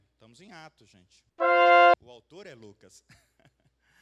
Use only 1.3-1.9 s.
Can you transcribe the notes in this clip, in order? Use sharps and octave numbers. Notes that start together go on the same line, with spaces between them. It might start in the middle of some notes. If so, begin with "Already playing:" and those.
F4 C5 F5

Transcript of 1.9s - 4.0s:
O autor é Lucas.